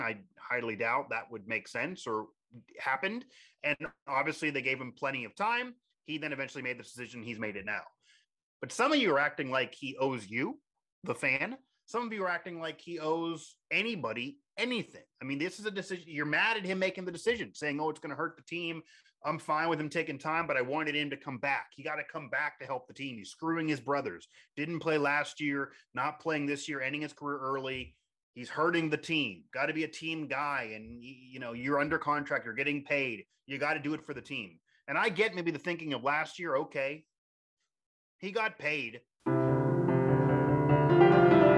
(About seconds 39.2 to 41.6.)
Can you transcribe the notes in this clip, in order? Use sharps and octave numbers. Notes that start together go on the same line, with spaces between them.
C3 E4
D2
F3
C3
D2
D2
D2
D2
F3 F4
G4
C2 F4
C2 E4
D4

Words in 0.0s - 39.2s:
I highly doubt that would make sense or happened. And obviously, they gave him plenty of time. He then eventually made the decision. He's made it now. But some of you are acting like he owes you, the fan. Some of you are acting like he owes anybody anything. I mean, this is a decision. You're mad at him making the decision, saying, oh, it's going to hurt the team. I'm fine with him taking time, but I wanted him to come back. He got to come back to help the team. He's screwing his brothers. Didn't play last year, not playing this year, ending his career early. He's hurting the team. Got to be a team guy. And, you know, you're under contract, you're getting paid. You got to do it for the team. And I get maybe the thinking of last year, okay, he got paid